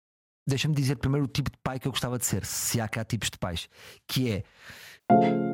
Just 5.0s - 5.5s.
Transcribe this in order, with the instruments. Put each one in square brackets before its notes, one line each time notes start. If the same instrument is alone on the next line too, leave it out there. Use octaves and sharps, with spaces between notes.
[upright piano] C#3 F3 A3 F5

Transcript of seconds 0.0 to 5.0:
Deixa-me dizer primeiro o tipo de pai que eu gostava de ser, se há cá tipos de pais, que é